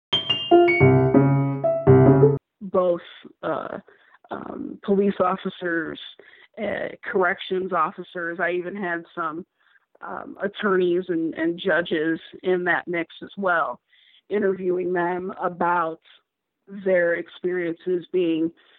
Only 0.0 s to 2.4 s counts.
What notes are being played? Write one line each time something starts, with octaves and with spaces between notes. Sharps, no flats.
G7
F7
F4
C#7
C2
C#3
E5
C2
C#3
A4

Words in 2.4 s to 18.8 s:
both uh, um, police officers, uh, corrections officers. I even had some um, attorneys and, and judges in that mix as well, interviewing them about their experiences being